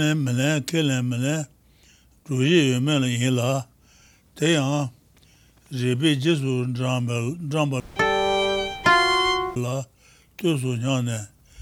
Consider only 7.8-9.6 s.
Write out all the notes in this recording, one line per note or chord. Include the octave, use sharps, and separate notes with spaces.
G3 A4 G5
F4 F#4 C6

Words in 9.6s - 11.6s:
la tu su ñāne,